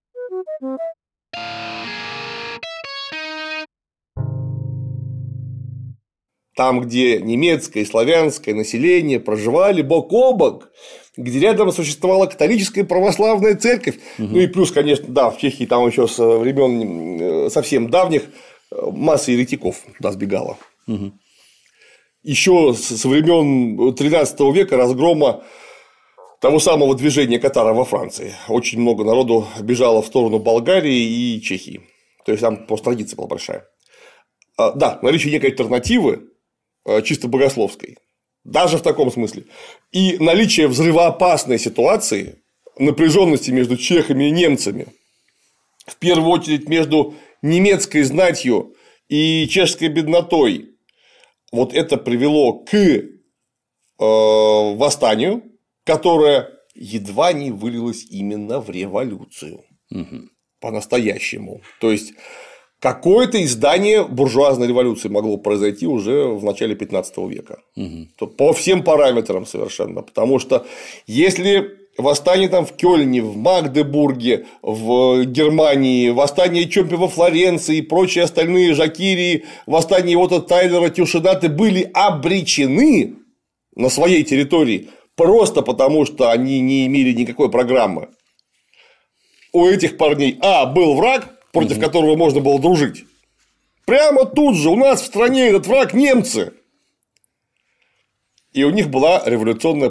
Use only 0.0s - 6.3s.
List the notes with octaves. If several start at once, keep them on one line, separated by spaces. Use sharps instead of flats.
B4
F#4
D#5
C4
E5
A2 F5
A#3 G#4
E5
C#5
D#4
G#2 C3 D#3